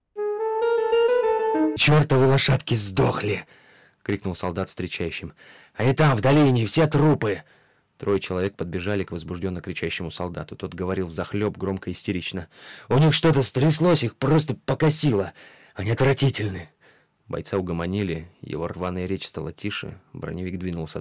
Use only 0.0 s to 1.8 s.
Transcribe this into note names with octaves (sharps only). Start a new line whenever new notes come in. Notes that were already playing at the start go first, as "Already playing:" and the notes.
G#4
A4
A#4
A4
A#4
B4
A4
A4
D#4